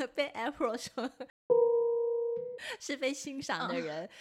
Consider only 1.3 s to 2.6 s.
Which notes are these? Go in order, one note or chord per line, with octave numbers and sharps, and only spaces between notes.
A#4 B4